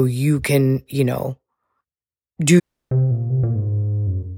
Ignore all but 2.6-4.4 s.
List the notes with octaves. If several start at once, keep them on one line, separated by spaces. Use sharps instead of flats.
C3
A#2
C3
A#2
G#2
F#2